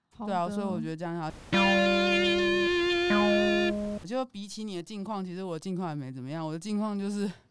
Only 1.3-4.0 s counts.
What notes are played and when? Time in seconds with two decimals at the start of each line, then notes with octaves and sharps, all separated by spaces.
1.54 G3 F4
3.10 G#3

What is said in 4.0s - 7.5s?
就比起你的近况，其实我的近况也没怎么样。我的近况就是。